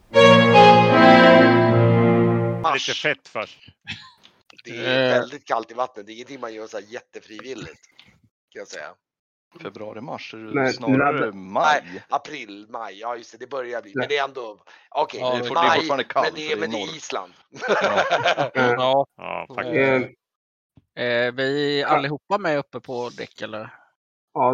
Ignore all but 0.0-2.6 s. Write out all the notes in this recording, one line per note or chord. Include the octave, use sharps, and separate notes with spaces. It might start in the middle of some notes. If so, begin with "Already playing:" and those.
A#2 F3 A#4 C#5
G#4 C5
A#2 F3 C4 E4
A#2 F3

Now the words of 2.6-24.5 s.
mars. lite fett först. Det är Eh. väldigt kallt i vattnet. Det är ingenting man gör så här jättefrivilligt. Kan jag säga. Februari, mars, är det Men snarare ladda- maj. April, maj, ja just det, det börjar bli. Men det är ändå, okej, Ja, det är fort- det är maj, kallt, men det är, men det är. Island. Ja. Eh, Ja, Ja, faktiskt. eh, Eh, vi allihopa med uppe på däck eller? ja,